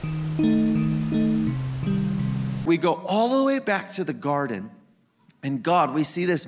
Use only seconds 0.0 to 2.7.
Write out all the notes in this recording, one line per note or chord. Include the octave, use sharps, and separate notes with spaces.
D#3
A3 D#4
D#3
A3 D#4
C3
D#3 G3
C3